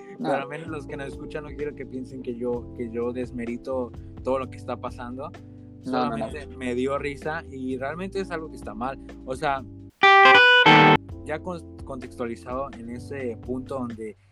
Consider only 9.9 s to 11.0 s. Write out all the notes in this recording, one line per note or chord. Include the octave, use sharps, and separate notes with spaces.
G4
C5
B4
D#2 D#3 G3 B3 A4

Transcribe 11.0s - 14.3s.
ya con- contextualizado en ese punto donde